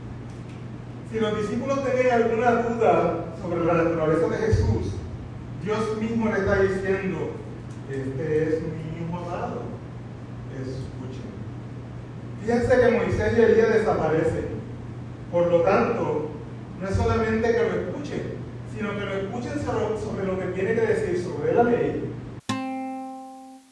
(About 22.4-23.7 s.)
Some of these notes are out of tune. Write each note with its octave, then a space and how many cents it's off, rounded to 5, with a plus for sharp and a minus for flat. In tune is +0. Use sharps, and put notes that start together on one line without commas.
C4 +10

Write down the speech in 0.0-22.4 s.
Si los discípulos tenían alguna duda sobre la naturaleza de Jesús, Dios mismo le está diciendo, este es mi Amado, escuchen. Fíjense que Moisés y Elías desaparecen. Por lo tanto, no es solamente que lo escuchen, sino que lo escuchen sobre, lo que tiene que decir sobre la ley